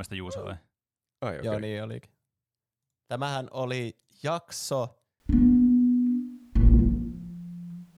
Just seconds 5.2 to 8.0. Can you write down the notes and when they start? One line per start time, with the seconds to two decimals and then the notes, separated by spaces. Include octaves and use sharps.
5.29 B3 D4
6.55 D#1 A1
6.79 F3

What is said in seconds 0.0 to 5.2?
mielestä Juuso. vai? Ai, okei. Joo, niin olikin. Tämähän oli jakso